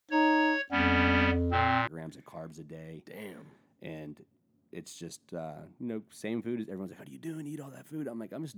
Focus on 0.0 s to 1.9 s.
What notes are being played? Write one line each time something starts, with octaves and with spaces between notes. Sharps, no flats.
D#4 C#5
F2 G3 B3 C#4
A#2 C4